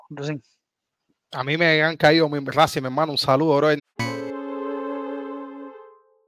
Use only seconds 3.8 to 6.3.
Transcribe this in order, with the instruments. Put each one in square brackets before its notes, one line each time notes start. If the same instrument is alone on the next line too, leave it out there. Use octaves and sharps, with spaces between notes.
[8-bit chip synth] A#2 B5 C#7 [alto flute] C#4 [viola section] G#4 A4 C5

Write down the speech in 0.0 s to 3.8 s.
Entonces, A mí me han caído, mi, gracias, mi hermano, un saludo, bro.